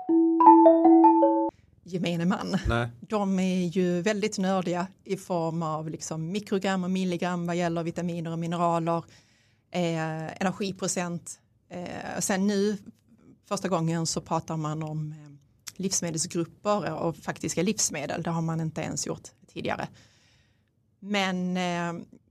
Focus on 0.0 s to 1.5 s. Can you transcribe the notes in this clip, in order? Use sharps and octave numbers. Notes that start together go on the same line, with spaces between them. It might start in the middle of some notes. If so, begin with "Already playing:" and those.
Already playing: F#5
E4
B5
E4 A5
E5
E4 F#5
A5
C#5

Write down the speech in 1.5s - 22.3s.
gemene man. Nej. De är ju väldigt nördiga i form av liksom mikrogram och milligram vad gäller vitaminer och mineraler, eh, energiprocent. Eh, sen nu första gången så pratar man om eh, livsmedelsgrupper och faktiska livsmedel. Det har man inte ens gjort tidigare. Men eh,